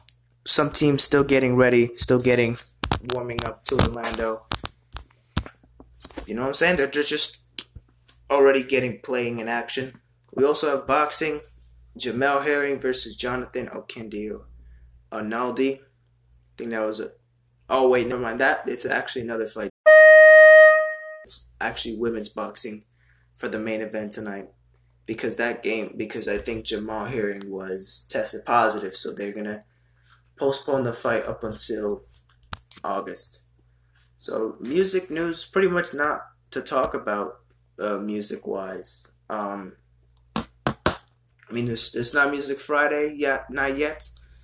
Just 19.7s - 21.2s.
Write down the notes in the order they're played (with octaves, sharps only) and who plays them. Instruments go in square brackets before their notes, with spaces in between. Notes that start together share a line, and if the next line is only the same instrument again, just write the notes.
[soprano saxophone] D#5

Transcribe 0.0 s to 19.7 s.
some teams still getting ready, still getting warming up to Orlando. You know what I'm saying? They're just already getting playing in action. We also have boxing. Jamel Herring versus Jonathan Oquendo. Arnaldi. I think that was a. Oh wait, never mind. That it's actually another fight.